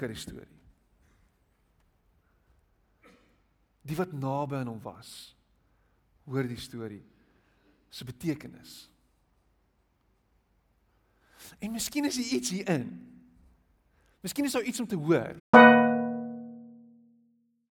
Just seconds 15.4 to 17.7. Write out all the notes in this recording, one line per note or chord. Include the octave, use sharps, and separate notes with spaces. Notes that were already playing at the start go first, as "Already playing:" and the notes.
A#3 B4 D#5 F#5